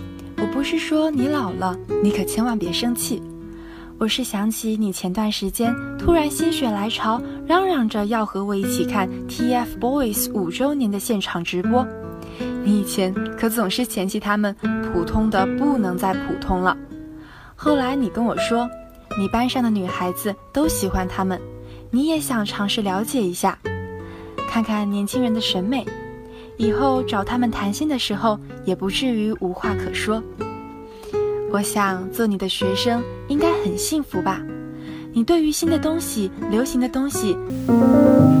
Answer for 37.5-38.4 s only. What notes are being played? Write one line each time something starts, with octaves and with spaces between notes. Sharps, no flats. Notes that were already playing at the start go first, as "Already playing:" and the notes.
Already playing: A#1 C4
A#3
C4
D4
C4
C3 D#3 C4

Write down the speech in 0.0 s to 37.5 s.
我不是说你老了，你可千万别生气。我是想起你前段时间突然心血来潮，嚷嚷着要和我一起看 TFBOYS 五周年的现场直播。你以前可总是嫌弃他们普通的不能再普通了，后来你跟我说，你班上的女孩子都喜欢他们，你也想尝试了解一下，看看年轻人的审美，以后找他们谈心的时候也不至于无话可说。我想做你的学生应该很幸福吧？你对于新的东西、流行的东西，